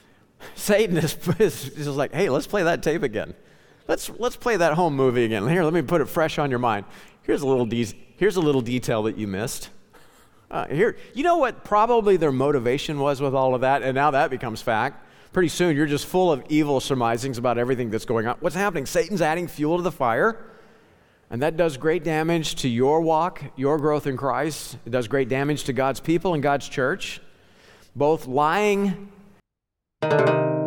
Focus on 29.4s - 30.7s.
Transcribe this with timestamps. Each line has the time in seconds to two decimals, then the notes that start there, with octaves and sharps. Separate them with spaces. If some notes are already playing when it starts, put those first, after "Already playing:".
30.02 D#3
30.10 D3
30.19 C3
30.27 D#3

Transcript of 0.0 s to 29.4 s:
Satan is, is just like, hey, let's play that tape again. Let's, let's play that home movie again. Here, let me put it fresh on your mind. Here's a little, de- here's a little detail that you missed. Uh, here, you know what probably their motivation was with all of that, and now that becomes fact. Pretty soon, you're just full of evil surmisings about everything that's going on. What's happening? Satan's adding fuel to the fire, and that does great damage to your walk, your growth in Christ. It does great damage to God's people and God's church. Both lying